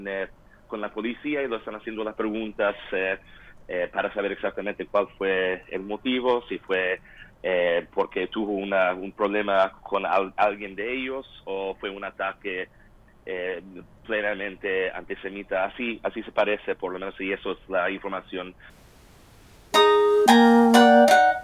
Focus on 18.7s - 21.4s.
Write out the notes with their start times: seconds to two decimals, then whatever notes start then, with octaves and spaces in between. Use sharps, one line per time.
19.74 D#4 G#4 A#5 D#6
20.28 A#3 G5 G#5 A#5
20.74 D5 F#5 G5
21.08 D#4 F#5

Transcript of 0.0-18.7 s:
con la policía y lo están haciendo las preguntas para saber exactamente cuál fue el motivo, si fue eh, porque tuvo una, un problema con alguien de ellos o fue un ataque eh, plenamente antisemita. Así, así se parece, por lo menos, y eso es la información